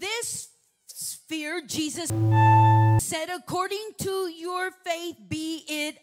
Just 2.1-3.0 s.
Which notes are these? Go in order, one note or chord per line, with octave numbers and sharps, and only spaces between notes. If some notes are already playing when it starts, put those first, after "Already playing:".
Already playing: A2
A5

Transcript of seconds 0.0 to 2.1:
this sphere, Jesus